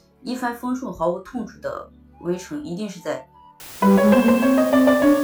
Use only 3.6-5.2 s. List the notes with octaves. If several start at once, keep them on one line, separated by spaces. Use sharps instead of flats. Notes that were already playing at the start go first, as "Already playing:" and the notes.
G3 B4
C#5
G#3
B3 C5
A#3
C5
B3
C4 C#5
D#5
C4 D5
D5
D4 C#5